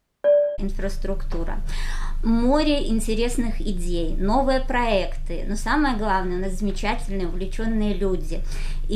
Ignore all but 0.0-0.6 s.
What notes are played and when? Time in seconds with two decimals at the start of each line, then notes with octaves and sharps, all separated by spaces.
0.24 D5